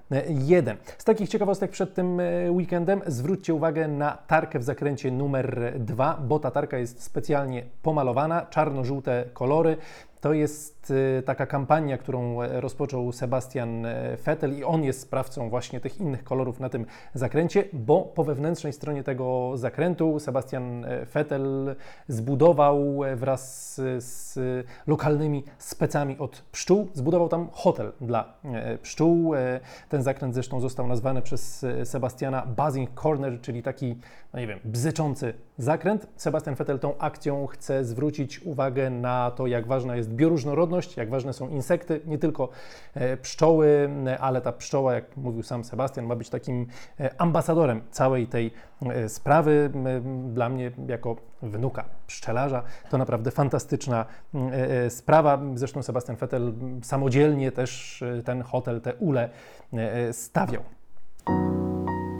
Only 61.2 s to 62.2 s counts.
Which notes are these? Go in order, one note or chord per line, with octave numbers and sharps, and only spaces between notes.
F#2 D#3 F#3 B3 A#5
A#5